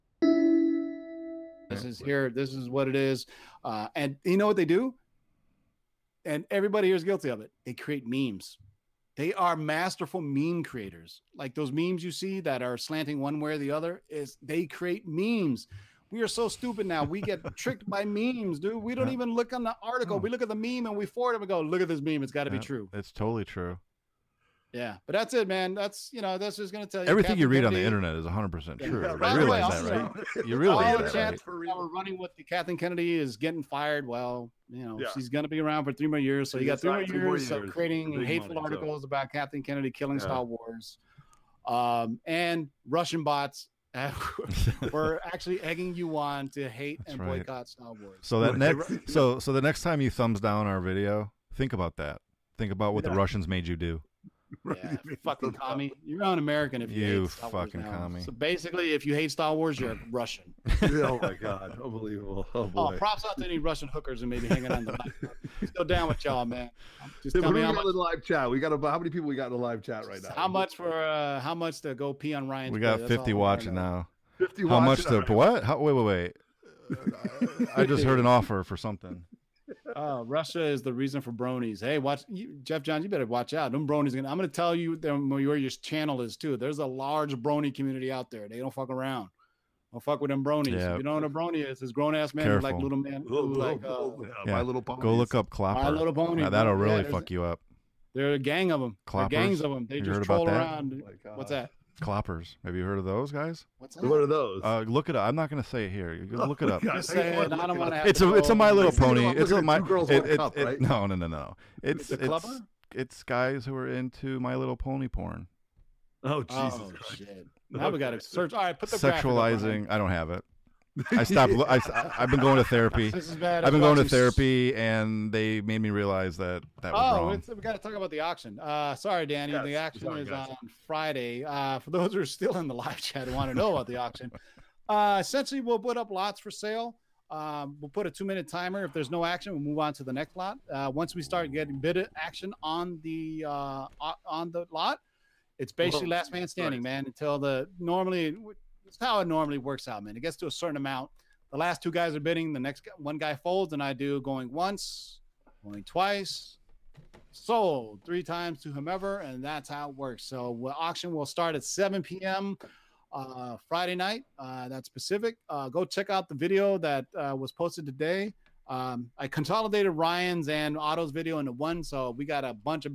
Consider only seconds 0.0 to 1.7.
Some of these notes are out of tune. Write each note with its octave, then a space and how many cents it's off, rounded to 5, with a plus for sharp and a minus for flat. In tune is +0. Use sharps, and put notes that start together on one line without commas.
C#4 +45 E4 +0 E5 -10